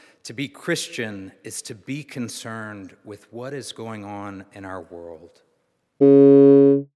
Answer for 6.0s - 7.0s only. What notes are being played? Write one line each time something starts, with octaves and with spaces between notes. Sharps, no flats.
C#3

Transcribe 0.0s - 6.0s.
To be Christian is to be concerned with what is going on in our world.